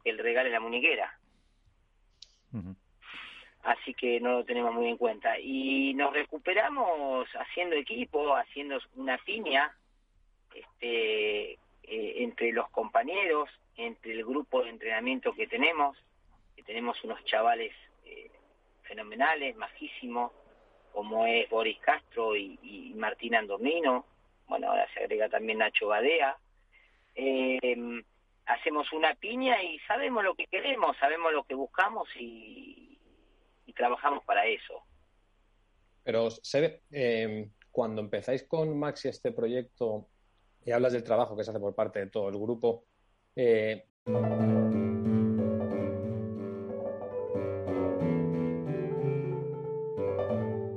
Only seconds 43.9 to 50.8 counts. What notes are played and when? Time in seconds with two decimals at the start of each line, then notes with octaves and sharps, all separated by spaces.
44.06 A2 B4
44.15 D5
44.23 E5
44.31 D5
44.39 A2 E5
44.49 C#5
44.56 D5
44.72 G2
45.05 A2
45.38 G2 C#5
45.60 D5
45.71 G2 C#5
46.03 A2
46.36 G2
46.69 C#5
46.80 C#5
46.86 D5
47.01 D5
47.11 B4
47.18 A4
47.27 B4
47.35 G2 C#5
47.67 F#2 F#3 D5
47.76 C#5
47.83 D5
47.92 C#5
48.00 E2 E3 A4
48.33 E2 E3
48.66 D3 G4
48.74 F#4
48.83 G4
48.91 A4
48.98 C#3 G4
49.07 A4
49.24 F#4
49.31 A4
49.42 A4
49.53 A4
49.64 A4
49.97 G2 B4
50.08 C#5
50.19 D5
50.29 A2 D5
50.41 A4
50.52 G4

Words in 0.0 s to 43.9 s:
que le regale la muñequera. Así que no lo tenemos muy en cuenta. Y nos recuperamos haciendo equipo, haciendo una piña este, eh, entre los compañeros, entre el grupo de entrenamiento que tenemos, que tenemos unos chavales eh, fenomenales, majísimos, como es Boris Castro y, Martín Andomino, bueno, ahora se agrega también Nacho Badea. Eh, hacemos una piña y sabemos lo que queremos, sabemos lo que buscamos y, trabajamos para eso. Pero, se eh, cuando empezáis con Maxi este proyecto y hablas del trabajo que se hace por parte de todo el grupo, eh,